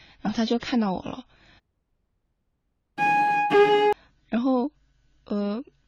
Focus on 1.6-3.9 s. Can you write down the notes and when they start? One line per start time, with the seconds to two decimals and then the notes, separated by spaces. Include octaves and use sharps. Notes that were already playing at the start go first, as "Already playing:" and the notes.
2.99 G#5
3.51 G#4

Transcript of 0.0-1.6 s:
然后他就看到我了，